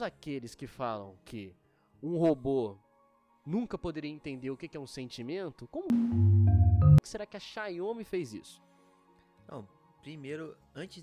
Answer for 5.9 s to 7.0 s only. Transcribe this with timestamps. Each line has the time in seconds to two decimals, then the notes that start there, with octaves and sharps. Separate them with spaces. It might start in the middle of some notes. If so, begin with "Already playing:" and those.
Already playing: A#3
6.12 G2
6.47 E2
6.82 D3